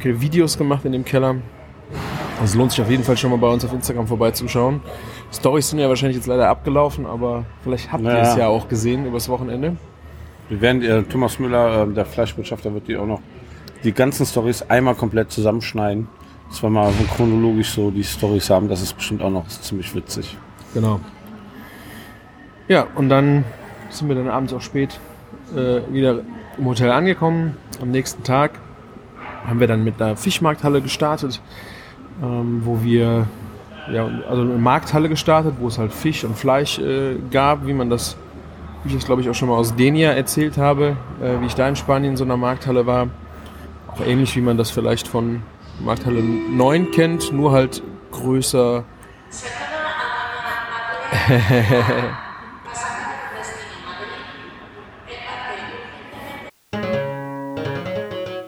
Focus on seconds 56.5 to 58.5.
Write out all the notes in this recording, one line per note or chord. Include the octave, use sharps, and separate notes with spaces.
G#3
F#3
C#3
D#3
C#3
F3
F#3
G#3
F#3
F#3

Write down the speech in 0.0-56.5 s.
Keller, Videos gemacht in dem Keller. Also es lohnt sich auf jeden Fall schon mal bei uns auf Instagram vorbeizuschauen. Stories sind ja wahrscheinlich jetzt leider abgelaufen, aber vielleicht habt ihr Ja. es ja auch gesehen übers Wochenende. Wir werden, äh, Thomas Müller, äh, der Fleischwirtschafter, wird die auch noch die ganzen Stories einmal komplett zusammenschneiden. Dass wir mal so chronologisch so die Stories haben. Das ist bestimmt auch noch ziemlich witzig. Genau. Ja, und dann sind wir dann abends auch spät äh, wieder im Hotel angekommen. Am nächsten Tag haben wir dann mit einer Fischmarkthalle gestartet, ähm, wo wir, ja, also eine Markthalle gestartet, wo es halt Fisch und Fleisch äh, gab, wie man das, wie ich das glaube ich auch schon mal aus Denia erzählt habe, äh, wie ich da in Spanien in so einer Markthalle war. Auch ähnlich wie man das vielleicht von Markthalle 9 kennt, nur halt größer,